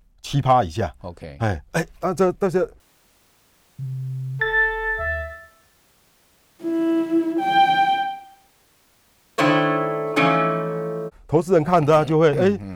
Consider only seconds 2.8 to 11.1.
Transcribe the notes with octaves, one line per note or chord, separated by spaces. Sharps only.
C3
E1 A4 A6
D#2 E5
E4
G5
D#3 A3 D4 E4 C5 C#5
E3 F3 A3 C#4 D#4